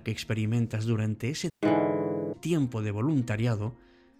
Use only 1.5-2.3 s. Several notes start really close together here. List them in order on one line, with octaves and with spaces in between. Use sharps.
G#2 E3 D3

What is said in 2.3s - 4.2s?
tiempo de voluntariado,